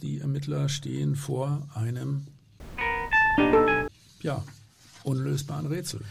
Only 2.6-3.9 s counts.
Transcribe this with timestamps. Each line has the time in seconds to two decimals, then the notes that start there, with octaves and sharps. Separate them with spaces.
2.78 B3 A#4
3.13 A5
3.38 A#2 B3 D4 D#4 G4
3.53 A4
3.68 B1 G#5